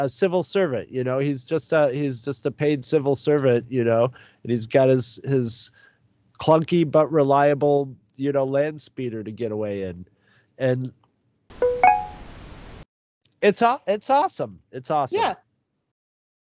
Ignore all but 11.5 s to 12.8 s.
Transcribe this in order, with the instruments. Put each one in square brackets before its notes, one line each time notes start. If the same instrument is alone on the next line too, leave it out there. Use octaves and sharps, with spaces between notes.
[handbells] B4
F#5
G#5